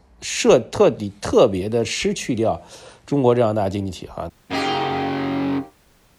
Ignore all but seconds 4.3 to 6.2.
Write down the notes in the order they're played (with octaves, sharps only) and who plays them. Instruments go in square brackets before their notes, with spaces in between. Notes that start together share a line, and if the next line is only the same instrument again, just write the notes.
[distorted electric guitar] F#2 C#3 [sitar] A#3 D#4 G4